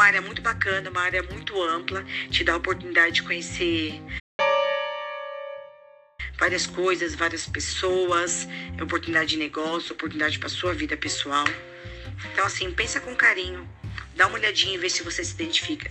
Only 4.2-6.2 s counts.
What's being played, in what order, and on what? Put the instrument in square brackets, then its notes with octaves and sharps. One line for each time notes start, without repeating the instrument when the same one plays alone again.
[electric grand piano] C#5 D5 A5 A#5 D6